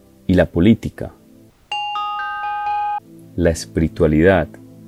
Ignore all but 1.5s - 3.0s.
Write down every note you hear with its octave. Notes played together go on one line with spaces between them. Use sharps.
G#5 F7
D#6
G6
G#5
G#5